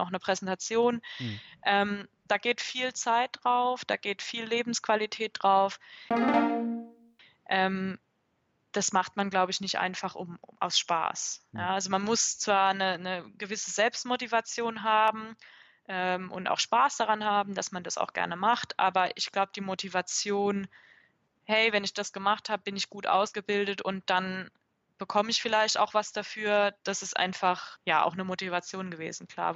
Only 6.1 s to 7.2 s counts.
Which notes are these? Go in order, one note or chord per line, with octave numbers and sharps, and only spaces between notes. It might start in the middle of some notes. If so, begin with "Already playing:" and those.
A#3
G#4
C4
D4
A#3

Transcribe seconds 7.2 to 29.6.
Ähm, das macht man, glaube ich, nicht einfach um, um aus Spaß. Ja, also man muss zwar eine, eine gewisse Selbstmotivation haben ähm, und auch Spaß daran haben, dass man das auch gerne macht, aber ich glaube, die Motivation, hey, wenn ich das gemacht habe, bin ich gut ausgebildet und dann bekomme ich vielleicht auch was dafür, das ist einfach ja auch eine Motivation gewesen, klar.